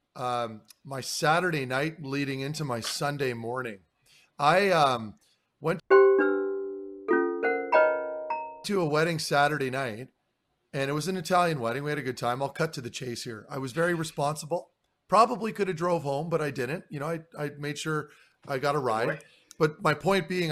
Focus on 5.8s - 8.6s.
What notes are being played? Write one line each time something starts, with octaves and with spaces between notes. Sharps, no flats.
G4 C5 G5 C6
D4 B4 E6
C#4 F4 A4
A#4 C5 F#5
B4 C#5 D#5 G5 A#5 B5
A#5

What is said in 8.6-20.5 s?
to a wedding Saturday night, and it was an Italian wedding. We had a good time. I'll cut to the chase here. I was very responsible. Probably could have drove home, but I didn't. You know, I I made sure I got a ride. But my point being,